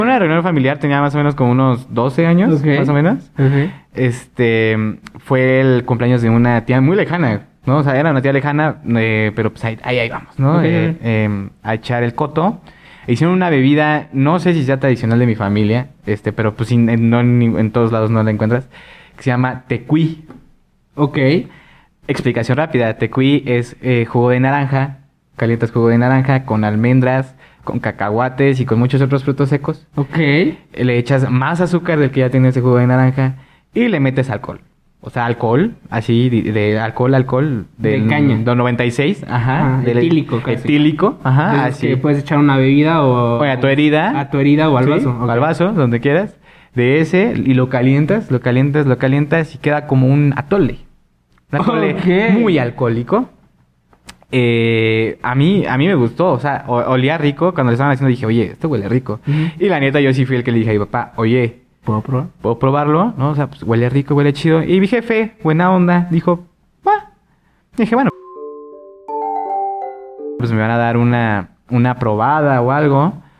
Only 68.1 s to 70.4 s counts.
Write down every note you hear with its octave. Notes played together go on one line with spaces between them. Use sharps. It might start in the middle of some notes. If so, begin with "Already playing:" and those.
Already playing: F#4 C5 C6
D4 A4 D5
G4 D5
D4 A4 D5 A5
G5
F#5
G4 D5 G5
G4 C5 F#5
D4 A4 C5